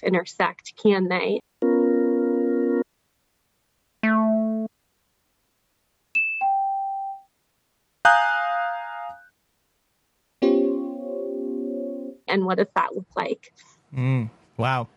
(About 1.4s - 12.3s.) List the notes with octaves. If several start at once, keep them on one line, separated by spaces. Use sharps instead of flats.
B3 C#4 F4 A#4
A3
E7
G5
F5 G#5 A#5 D#6 F#6 G6
B3 C#4 F4 G4 C5 C#5